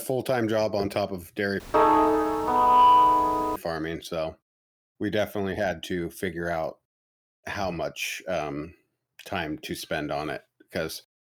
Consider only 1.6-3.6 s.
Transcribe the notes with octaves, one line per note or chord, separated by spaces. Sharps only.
A3 D#4 G#4
B3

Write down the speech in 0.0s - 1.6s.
full time job on top of dairy